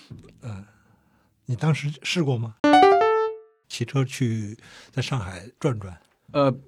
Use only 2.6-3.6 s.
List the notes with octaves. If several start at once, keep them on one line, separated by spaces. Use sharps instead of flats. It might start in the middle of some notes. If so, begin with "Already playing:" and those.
D4
F#5
G4
F5
A4